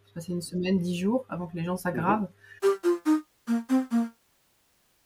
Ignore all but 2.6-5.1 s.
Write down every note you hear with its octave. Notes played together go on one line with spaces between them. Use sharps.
G4
F4
D#4
A#3
C4
A#3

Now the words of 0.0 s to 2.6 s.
peut se passer une semaine, dix jours avant que les gens s'aggravent.